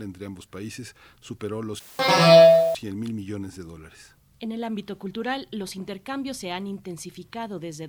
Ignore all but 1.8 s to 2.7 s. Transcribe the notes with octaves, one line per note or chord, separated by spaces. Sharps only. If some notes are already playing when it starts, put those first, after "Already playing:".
C4
F#3
E3